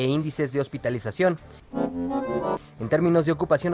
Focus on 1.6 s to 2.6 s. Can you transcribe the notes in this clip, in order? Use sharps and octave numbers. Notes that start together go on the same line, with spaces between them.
C#3 F3 A3 B3 C#4
F2
B2 C4 C#4
D2 A#2 C5
G#2 D#3 F#3 D4 E4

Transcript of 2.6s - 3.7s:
En términos de ocupación